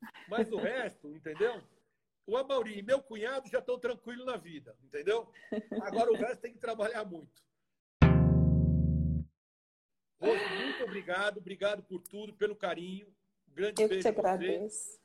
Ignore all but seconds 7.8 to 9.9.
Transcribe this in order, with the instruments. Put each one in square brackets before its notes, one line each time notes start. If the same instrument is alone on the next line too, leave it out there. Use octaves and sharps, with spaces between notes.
[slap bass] D#2 C3 F3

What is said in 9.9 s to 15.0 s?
Rose, muito obrigado. Obrigado por tudo, pelo carinho. Um grande Eu beijo te agradeço.